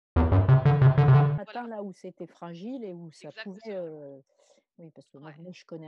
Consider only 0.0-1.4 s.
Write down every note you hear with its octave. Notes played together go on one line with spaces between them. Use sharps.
E2
F#2
C3
D3
C3
D3
C3
D3